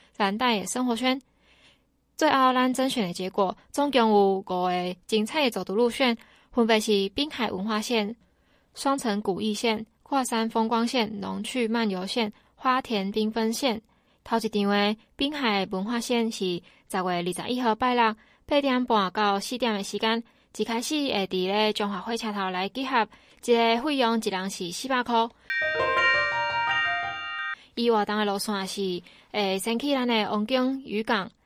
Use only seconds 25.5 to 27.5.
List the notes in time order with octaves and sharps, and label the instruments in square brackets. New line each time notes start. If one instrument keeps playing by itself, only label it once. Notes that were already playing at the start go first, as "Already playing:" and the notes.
Already playing: [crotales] G6 A#6 D7 F7
[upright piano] D#5
A#4
C5
[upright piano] C5 [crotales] F6 A#6 D7 F7
[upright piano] D5
A#5
A#5
[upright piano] G5 [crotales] D#6 G6 A#6 F7
[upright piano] F5
G5
[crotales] G6